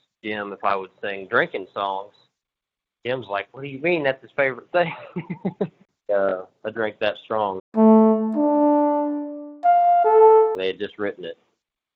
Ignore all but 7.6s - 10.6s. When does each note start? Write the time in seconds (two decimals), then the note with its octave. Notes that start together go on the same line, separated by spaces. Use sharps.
7.76 A3
8.36 D4
9.64 F5
10.04 A4